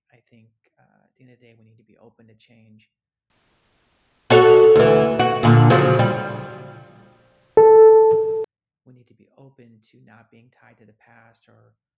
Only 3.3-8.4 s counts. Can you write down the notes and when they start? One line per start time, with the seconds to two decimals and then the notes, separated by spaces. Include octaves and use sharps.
4.30 F#4 A4 C#5
4.76 D2 E3
5.19 F#4
5.43 A#2 D3
5.70 C#3 F3 F#3
5.99 G3
7.57 A4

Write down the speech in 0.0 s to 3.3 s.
I think uh, at the end of the day, we need to be open to change.